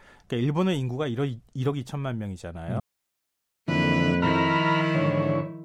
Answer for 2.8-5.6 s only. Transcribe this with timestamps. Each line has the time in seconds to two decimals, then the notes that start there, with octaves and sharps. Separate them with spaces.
3.68 F2 D3 E3 A#3 B4
4.22 D#3 F3 E4 A#5 B5 F6
4.95 G#2 D3 E3 C#5